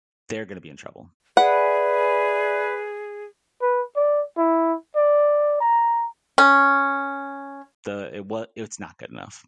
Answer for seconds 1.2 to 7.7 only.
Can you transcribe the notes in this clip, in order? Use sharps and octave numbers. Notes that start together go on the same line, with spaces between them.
G#4 B4 D5 E5 F#5 G#5
B4
D5
E4
D5
A#5
C#4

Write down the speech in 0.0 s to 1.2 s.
they're going to be in trouble.